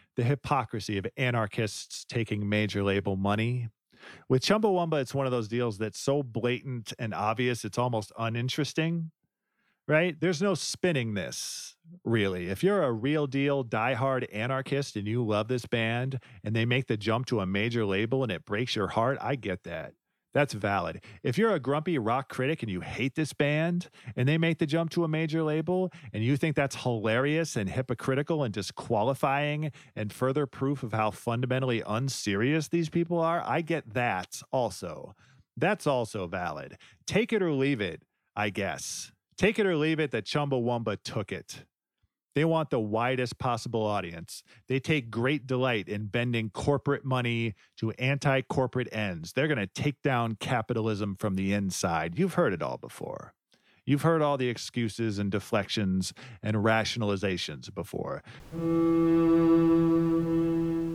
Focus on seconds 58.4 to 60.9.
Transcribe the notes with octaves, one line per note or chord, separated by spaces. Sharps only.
E3
E3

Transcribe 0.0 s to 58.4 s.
The hypocrisy of anarchists taking major label money with Chumbawamba, it's one of those deals that's so blatant and obvious, it's almost uninteresting, right? There's no spinning this, really. If you're a real deal, diehard anarchist and you love this band and they make the jump to a major label and it breaks your heart, I get that. That's valid. If you're a grumpy rock critic and you hate this band and they make the jump to a major label and you think that's hilarious and hypocritical and disqualifying and further proof of how fundamentally unserious these people are, I get that also. That's also valid. Take it or leave it, I guess. Take it or leave it that Chumbawamba took it. They want the widest possible audience. They take great delight in bending corporate money to anti corporate ends. They're going to take down capitalism from the inside. You've heard it all before. You've heard all the excuses and deflections and rationalizations before,